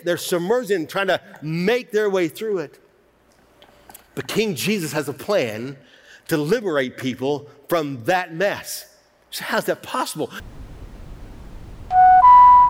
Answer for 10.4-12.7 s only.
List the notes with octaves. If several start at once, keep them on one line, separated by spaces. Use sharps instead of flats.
F#5
B5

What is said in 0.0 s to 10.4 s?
They're submerged in trying to make their way through it. But King Jesus has a plan to liberate people from that mess. So how's that possible?